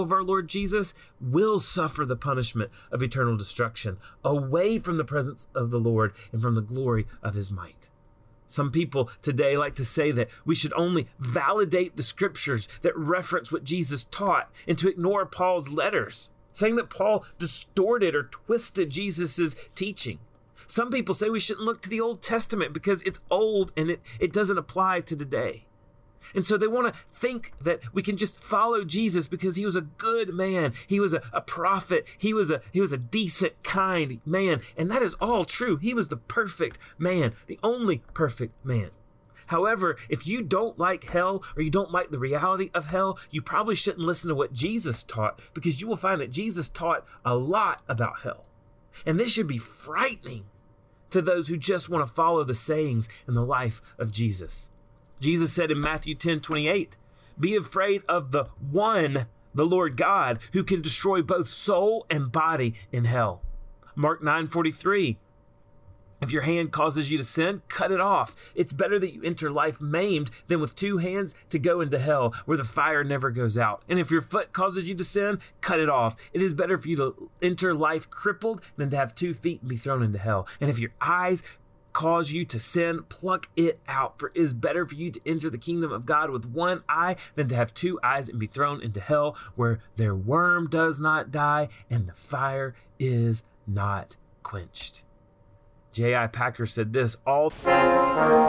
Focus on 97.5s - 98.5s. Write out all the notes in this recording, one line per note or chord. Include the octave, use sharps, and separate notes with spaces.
C#3 F3 C4 F4
D#3 A#3